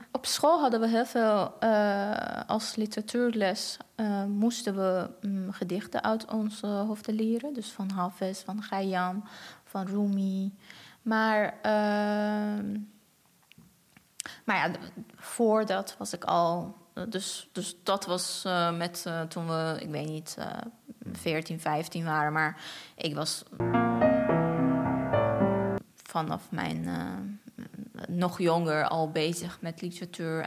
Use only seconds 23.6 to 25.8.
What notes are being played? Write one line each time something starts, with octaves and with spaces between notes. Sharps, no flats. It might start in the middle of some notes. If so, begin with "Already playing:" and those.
Already playing: C2 A#2 F3
A#3
C2 D#5
E3
C3
C2
A2 D5
G3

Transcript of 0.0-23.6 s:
Op school hadden we heel veel, uh, als literatuurles uh, moesten we um, gedichten uit onze hoofd leren. Dus van Hafez, van Khayyam, van Rumi. Maar, uh, maar ja, voordat was ik al dus, dus dat was uh, met uh, toen we, ik weet niet, uh, 14, 15 waren. Maar ik was